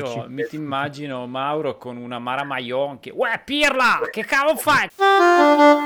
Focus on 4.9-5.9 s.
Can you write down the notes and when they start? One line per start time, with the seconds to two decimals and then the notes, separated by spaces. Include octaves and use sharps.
5.01 G4
5.19 F4
5.38 D4
5.57 D4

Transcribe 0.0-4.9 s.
Io mi ti immagino Mauro con una Mara Maion che Uè Pirla, che cavolo fai